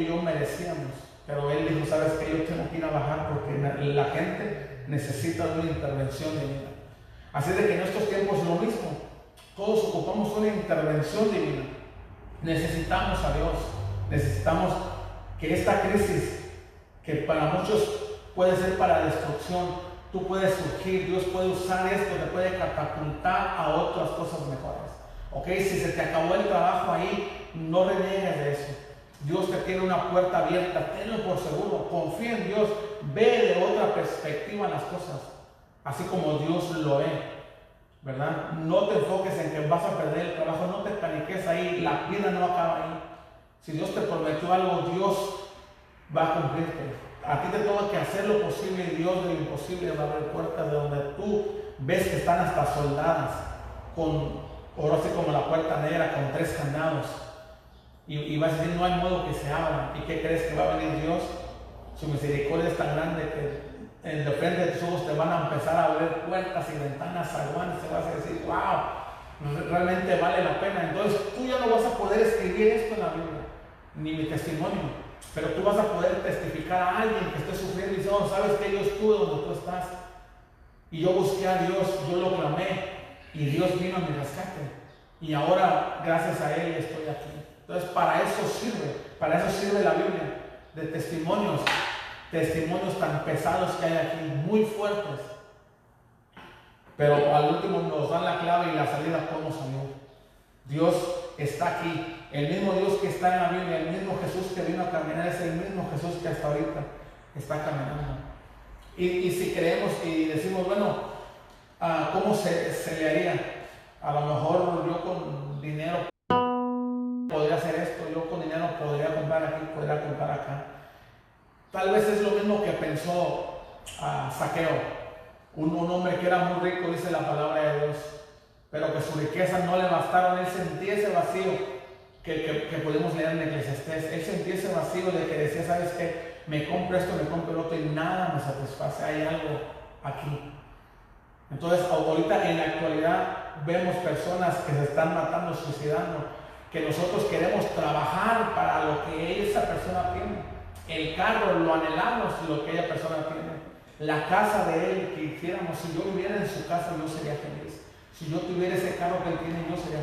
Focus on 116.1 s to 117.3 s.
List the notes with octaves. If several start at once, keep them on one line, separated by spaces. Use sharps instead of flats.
B3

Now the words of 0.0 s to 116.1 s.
y yo merecíamos. Pero Él dijo, ¿sabes qué? Yo tengo que ir a bajar porque la gente necesita una intervención divina. Así de que en estos tiempos lo mismo. Todos ocupamos una intervención divina. Necesitamos a Dios. Necesitamos que esta crisis, que para muchos puede ser para destrucción, tú puedes surgir, Dios puede usar esto, te puede catapultar a otras cosas mejores. Ok, si se te acabó el trabajo ahí, no reniegues de eso. Dios te tiene una puerta abierta, tenlo por seguro, confía en Dios, ve de otra perspectiva las cosas, así como Dios lo ve. ¿verdad? No te enfoques en que vas a perder el trabajo, no te paniques ahí, la vida no acaba ahí. Si Dios te prometió algo, Dios va a cumplirte. A ti te toca que hacer lo posible y Dios de lo imposible va a abrir puertas de donde tú ves que están hasta soldadas, con, ahora sí como la puerta negra, con tres candados. Y, y vas a decir, no hay modo que se abra. ¿Y qué crees que va a venir Dios? Su misericordia es tan grande que en de frente de tus te van a empezar a abrir puertas y ventanas, aguantes, te vas a decir, wow, realmente vale la pena. Entonces tú ya no vas a poder escribir esto en la Biblia, ni mi testimonio, pero tú vas a poder testificar a alguien que esté sufriendo y diciendo, sabes que yo estuve donde tú estás. Y yo busqué a Dios, yo lo clamé y Dios vino a mi rescate. Y ahora, gracias a Él, estoy aquí. Entonces, para eso sirve, para eso sirve la Biblia, de testimonios, testimonios tan pesados que hay aquí, muy fuertes. Pero al último nos dan la clave y la salida cómo salió. Dios está aquí. El mismo Dios que está en la Biblia, el mismo Jesús que vino a caminar, es el mismo Jesús que hasta ahorita está caminando. Y, si creemos y decimos, bueno, ah, ¿cómo se, le haría? A lo mejor yo con dinero